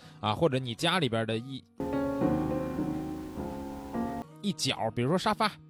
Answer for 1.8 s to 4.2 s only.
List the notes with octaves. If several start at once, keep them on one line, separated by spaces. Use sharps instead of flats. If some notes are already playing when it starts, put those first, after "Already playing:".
Already playing: D#2 C#3 F3
C#4
D#2 D#3 F#3 C4
C4
D#2 D#3 F#3
C#2 C#3 F3
D#2 C#3 F3 A#3